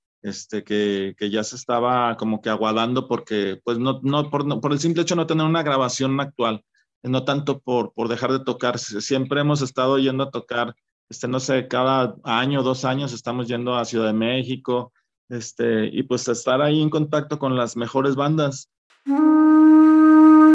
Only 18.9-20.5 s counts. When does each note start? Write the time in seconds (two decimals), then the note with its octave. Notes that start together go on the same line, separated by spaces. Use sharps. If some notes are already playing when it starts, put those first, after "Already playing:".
19.07 C#4
19.18 D#4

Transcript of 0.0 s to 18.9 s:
este, que, que, ya se estaba como que aguadando porque, pues no, no por, por, el simple hecho de no tener una grabación actual. no tanto por, por dejar de tocar. Siempre hemos estado yendo a tocar, este, no sé, cada año, dos años estamos yendo a Ciudad de México, este, y pues estar ahí en contacto con las mejores bandas,